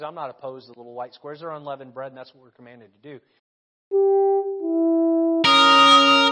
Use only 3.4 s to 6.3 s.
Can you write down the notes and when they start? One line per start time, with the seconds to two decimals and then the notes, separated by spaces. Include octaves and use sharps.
3.93 G4
4.62 E4
5.45 C#4 A#4 D#6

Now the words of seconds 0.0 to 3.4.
I'm not opposed to little white squares. They're unleavened bread, and that's what we're commanded to do.